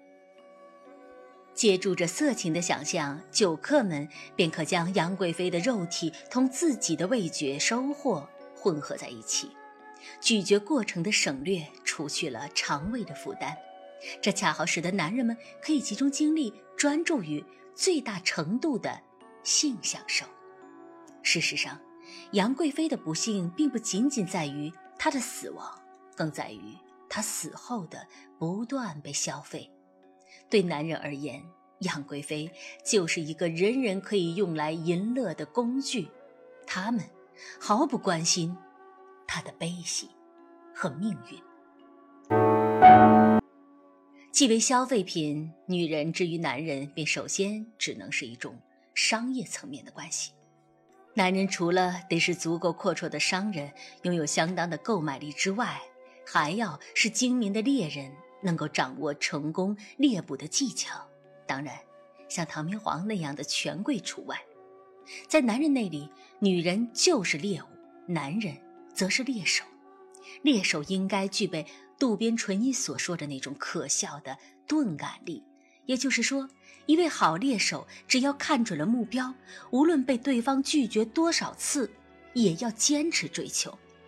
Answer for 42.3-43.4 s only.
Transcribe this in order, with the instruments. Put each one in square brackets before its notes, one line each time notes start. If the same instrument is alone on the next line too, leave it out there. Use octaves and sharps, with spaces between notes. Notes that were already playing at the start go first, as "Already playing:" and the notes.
Already playing: [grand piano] A2 A3 D#4 F#4
[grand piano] A2 A3 D#4 F#4 [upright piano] F#5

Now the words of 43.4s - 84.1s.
既为消费品，女人之于男人，便首先只能是一种商业层面的关系。男人除了得是足够阔绰的商人，拥有相当的购买力之外，还要是精明的猎人，能够掌握成功猎捕的技巧。当然，像唐明皇那样的权贵除外。在男人那里，女人就是猎物，男人则是猎手。猎手应该具备渡边淳一所说的那种可笑的钝感力。也就是说，一位好猎手，只要看准了目标，无论被对方拒绝多少次，也要坚持追求，